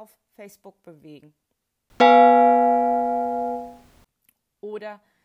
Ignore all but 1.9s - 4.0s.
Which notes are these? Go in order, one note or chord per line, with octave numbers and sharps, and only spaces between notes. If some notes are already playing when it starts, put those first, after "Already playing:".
B3 B4 F5 G#5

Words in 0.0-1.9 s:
auf Facebook bewegen.